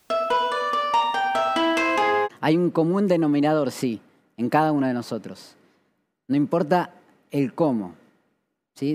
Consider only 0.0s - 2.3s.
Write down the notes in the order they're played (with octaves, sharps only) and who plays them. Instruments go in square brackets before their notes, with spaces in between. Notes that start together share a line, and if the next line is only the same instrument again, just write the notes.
[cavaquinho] E5
B4
D5
D5
A#5
G5
E5
E4
C5
G#4